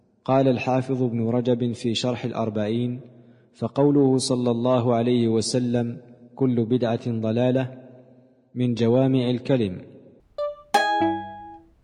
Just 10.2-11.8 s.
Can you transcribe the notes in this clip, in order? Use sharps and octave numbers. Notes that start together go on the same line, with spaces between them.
D5
E4 G#4 D#5 G#5
G2 E4